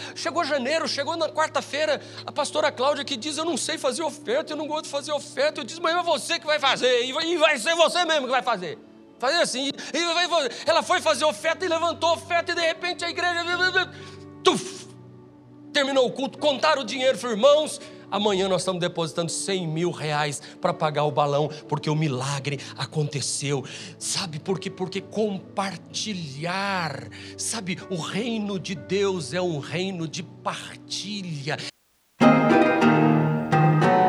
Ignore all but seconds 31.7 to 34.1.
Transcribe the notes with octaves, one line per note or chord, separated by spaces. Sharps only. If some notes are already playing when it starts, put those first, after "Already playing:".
D#3 A#3 C4 G#4 D#5
E4 F4 G4 A4 B4
D#5 F5
D#2 A#2 D#3 A3 A#3 A#5
D#3 F3 G#3
F#3 A3 B3 F#4